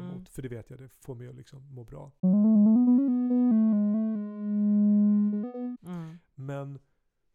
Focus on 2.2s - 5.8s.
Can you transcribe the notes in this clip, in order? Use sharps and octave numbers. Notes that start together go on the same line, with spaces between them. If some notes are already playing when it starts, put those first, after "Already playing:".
F#3
G#3
A3
G#3
A3
B3
B3
C#4
B3
B3
A3
G#3
A3
G#3
G#3
B3
B3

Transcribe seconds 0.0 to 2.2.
Mm. mot. För det vet jag, det får mig att liksom må bra.